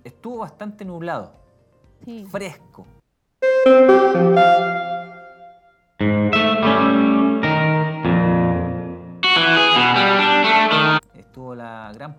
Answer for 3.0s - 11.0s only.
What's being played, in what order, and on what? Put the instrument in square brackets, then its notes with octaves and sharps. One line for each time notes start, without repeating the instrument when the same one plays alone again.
[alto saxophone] C5
C4
G4
F3
F5
[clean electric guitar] G#2
A3 E5
G3 A3 C#4
D#3 A#4
F2 A#2
[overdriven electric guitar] F#4
E3
G#4
B2
G3
D4
A3
D#3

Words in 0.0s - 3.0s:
estuvo bastante nublado, fresco.